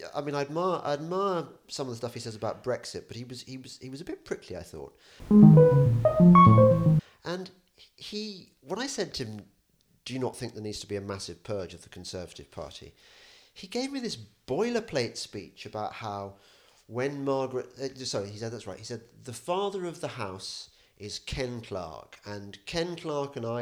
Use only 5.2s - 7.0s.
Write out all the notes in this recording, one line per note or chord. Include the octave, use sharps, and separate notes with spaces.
G#3
D#3
B4
C#3
A#2
D#5
F3
C#6
A2
C5
E3
D#3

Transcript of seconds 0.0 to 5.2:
I mean, I admire I admire some of the stuff he says about Brexit, but he was he was he was a bit prickly, I thought.